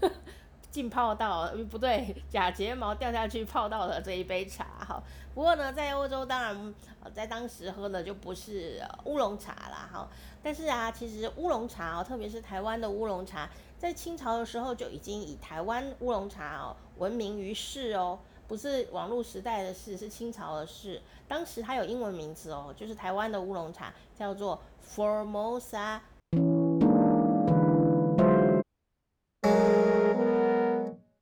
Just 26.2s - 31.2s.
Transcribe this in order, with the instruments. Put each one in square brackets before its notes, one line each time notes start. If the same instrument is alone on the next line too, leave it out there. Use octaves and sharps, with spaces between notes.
[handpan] E3 C#4
G#3 A#3 D4 D#4
D3 E3 B4
F#3 G#3 F4 F#4 C5 E5
[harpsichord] F#3 G#3 [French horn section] A3 G#4 A#4
[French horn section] B3 A#4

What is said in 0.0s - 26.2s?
浸泡到不对，假睫毛掉下去泡到了这一杯茶哈。不过呢，在欧洲当然，在当时喝的就不是乌龙茶啦哈。但是啊，其实乌龙茶哦，特别是台湾的乌龙茶，在清朝的时候就已经以台湾乌龙茶哦闻名于世哦。不是网络时代的事，是清朝的事。当时它有英文名字哦，就是台湾的乌龙茶叫做 Formosa